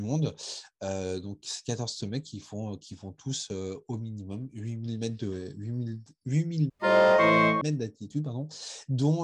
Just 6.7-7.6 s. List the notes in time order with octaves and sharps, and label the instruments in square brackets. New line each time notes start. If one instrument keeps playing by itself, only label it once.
[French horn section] A2 G3 C5 [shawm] F4 [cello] D#5 [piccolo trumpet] A#5
[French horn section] A2 E3 [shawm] C5 [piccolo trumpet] C#6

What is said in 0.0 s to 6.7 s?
monde. donc, ces 14 sommets qui font, qui font tous au minimum 8000 mètres de 8000,